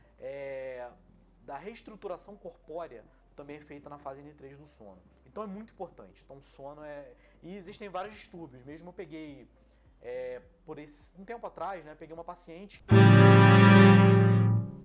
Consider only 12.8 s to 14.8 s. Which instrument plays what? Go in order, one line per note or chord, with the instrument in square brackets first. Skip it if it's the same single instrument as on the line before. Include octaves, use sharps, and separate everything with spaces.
[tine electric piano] A2 [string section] C#3 F3 G3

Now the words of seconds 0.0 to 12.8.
é, da reestruturação corpórea também é feita na fase N3 do sono. Então é muito importante. Então sono é. E existem vários distúrbios. Mesmo eu peguei é, por esse um tempo atrás, né? Peguei uma paciente